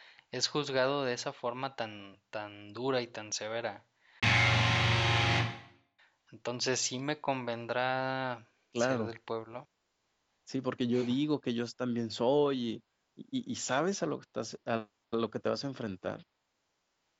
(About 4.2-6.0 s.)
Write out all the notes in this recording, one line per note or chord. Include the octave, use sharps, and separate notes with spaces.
F#2 A#2